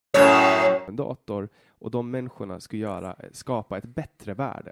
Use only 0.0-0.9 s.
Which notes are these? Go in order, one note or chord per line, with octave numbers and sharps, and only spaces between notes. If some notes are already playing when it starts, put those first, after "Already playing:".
F#2 A2 C#5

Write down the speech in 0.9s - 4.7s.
en dator. Och de människorna ska göra, skapa ett bättre värde.